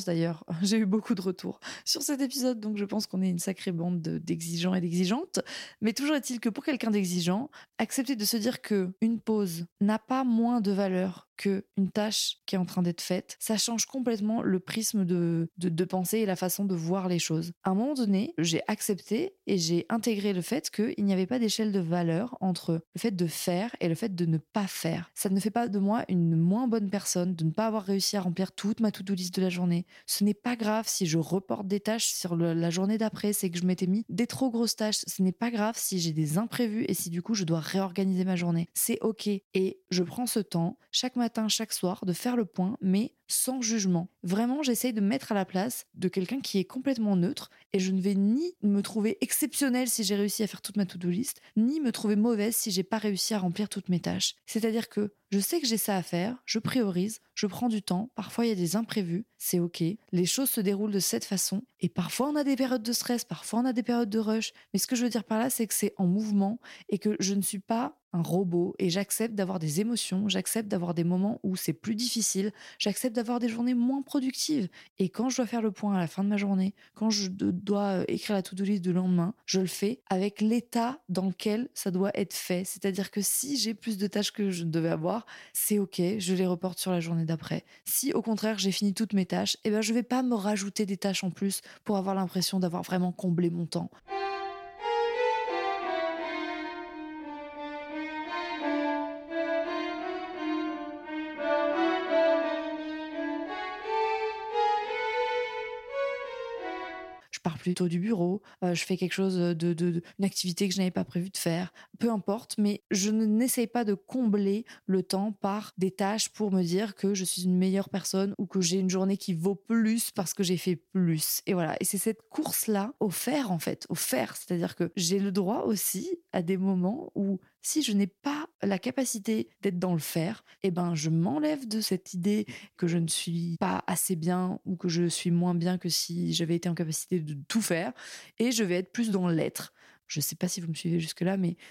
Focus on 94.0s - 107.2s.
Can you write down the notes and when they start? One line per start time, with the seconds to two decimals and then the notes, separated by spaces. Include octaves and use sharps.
94.10 F4 G4
94.80 G#4 A#4
95.14 A4 B4
95.48 F4 G4
95.83 E4 F#4
96.19 D#4 F4
96.87 D#4
97.23 D4
97.57 D4
97.92 D#4
98.27 D#4 F4
98.61 D4 E4
99.31 D4 E4
99.66 D#4 F4
100.00 E4 F#4
100.35 D#4 F4
100.70 D4
101.04 D#4
101.39 D4 E4
101.73 E4 F#4
102.08 D4 E4
102.43 D#4
102.79 D#4
103.12 D4 E4
103.47 F#4 G#4
103.82 G4 A4
104.51 G#4 A#4
104.86 A4 B4
105.90 B4 C#5
106.25 A#4 C5
106.59 E4 F#4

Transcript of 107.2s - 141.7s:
Je pars plutôt du bureau, euh, je fais quelque chose de, de, activité que je n'avais pas de faire, peu importe, mais je n'essaye pas de combler le temps par des tâches pour me dire que je suis une meilleure personne ou que j'ai une journée qui vaut plus parce que j'ai fait plus. Et voilà. Et c'est cette course-là au faire, en fait, au faire. C'est-à-dire que j'ai le droit aussi à des moments où si je n'ai pas la capacité d'être dans le faire, eh ben, je m'enlève de cette idée que je ne suis pas assez bien ou que je suis moins bien que si j'avais été en capacité de tout faire et je vais être plus dans l'être. Je ne sais pas si vous me suivez jusque-là, mais